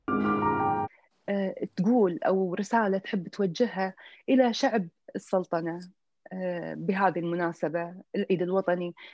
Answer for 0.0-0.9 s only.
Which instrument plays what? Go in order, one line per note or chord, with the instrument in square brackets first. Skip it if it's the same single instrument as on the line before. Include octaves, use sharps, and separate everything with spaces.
[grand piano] D#3 G#3 C4 F4 D6 F6
D6 F6
A#5 D6
G5 A#5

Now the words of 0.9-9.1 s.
آه، تقول أو رسالة تحب توجهها إلى شعب السلطنة آه، بهذه المناسبة العيد الوطني